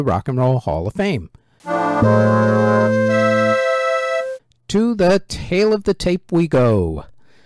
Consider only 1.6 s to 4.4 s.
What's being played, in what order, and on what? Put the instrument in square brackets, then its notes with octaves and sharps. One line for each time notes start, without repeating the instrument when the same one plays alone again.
[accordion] A2 F3 D4
[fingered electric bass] A2 [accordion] F#3 G#3 [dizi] C5
[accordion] E5 E6